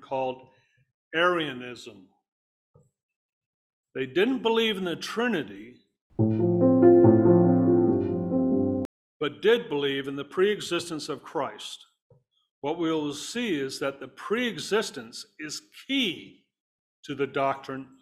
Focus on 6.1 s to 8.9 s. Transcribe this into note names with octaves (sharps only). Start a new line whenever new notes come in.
A2
F3
C4
F4
A2
F3
C4
F4
G2
F3
C4
G2